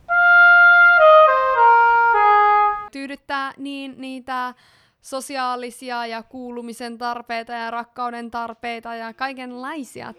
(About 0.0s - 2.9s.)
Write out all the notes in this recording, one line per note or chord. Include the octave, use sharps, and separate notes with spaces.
F5
D#5
C5
A#4
G#4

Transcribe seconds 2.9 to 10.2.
tyydyttää niin niitä sosiaalisia ja kuulumisen tarpeita ja rakkauden tarpeita ja kaikenlaisia